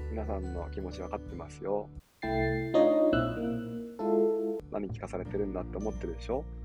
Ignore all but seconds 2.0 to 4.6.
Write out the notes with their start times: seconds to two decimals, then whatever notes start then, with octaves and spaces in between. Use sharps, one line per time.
2.22 C2 A3 E4 G5 A6 C7
2.74 D4 D#4 F4 C#5 D#5
3.12 B1 A#2 C4 E4 E6 F#6
3.37 A#3
3.99 G#3 E4 F4 A4